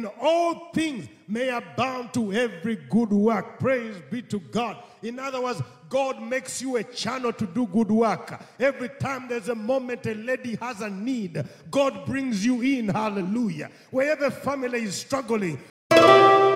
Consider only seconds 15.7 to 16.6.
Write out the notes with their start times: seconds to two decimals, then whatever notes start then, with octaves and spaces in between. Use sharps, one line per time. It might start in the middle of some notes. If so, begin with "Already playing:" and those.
15.91 E4
15.97 E5
16.02 D5
16.08 G4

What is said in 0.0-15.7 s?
all things may abound to every good work. Praise be to God. In other words, God makes you a channel to do good work. Every time there's a moment a lady has a need, God brings you in. Hallelujah. Wherever family is struggling,